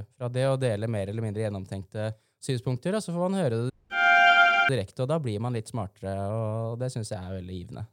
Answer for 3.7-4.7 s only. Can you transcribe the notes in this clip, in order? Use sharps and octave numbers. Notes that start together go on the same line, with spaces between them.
F5 G5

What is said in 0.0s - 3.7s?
fra det å dele mer eller mindre gjennomtenkte synspunkter, og så får man høre det